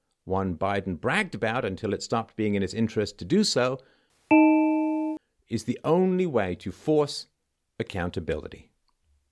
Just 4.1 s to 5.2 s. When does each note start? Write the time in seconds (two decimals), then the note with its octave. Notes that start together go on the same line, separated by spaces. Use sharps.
4.31 D#4 D#5 A5 D7 E7